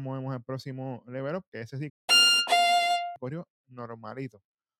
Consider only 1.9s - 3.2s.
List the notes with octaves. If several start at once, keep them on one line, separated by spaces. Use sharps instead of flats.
F6
F5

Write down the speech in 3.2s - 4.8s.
corrió normalito.